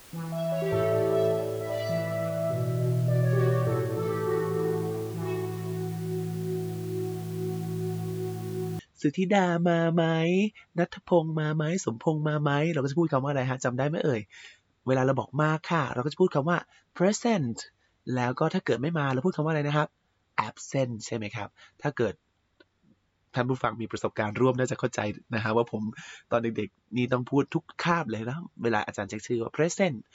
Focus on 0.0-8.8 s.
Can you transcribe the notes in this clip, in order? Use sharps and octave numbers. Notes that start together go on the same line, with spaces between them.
E3
E5
E3
C#5
G4
A2 A4
D5
A2
E5
A2
A2 E5
D5
E5
E3
E3
B2
B2
B2 D5
C#5
G4
B2 F#4
G4
A2 A4
E3 A4
G4
A2 F#4
A2
A2
E3
F#4